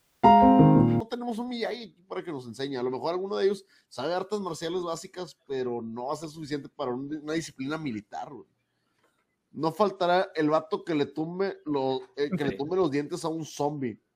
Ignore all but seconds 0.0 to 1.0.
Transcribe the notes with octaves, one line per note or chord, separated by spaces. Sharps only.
G#3 F5 A#5
C4
D#3
A#2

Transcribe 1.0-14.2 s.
no tenemos un Miyagi aquí para que nos enseñe. A lo mejor alguno de ellos sabe artes marciales básicas, pero no va a ser suficiente para un- una disciplina militar, güey. No faltará el vato que le tumbe, lo- eh, que le tumbe los dientes a un zombie.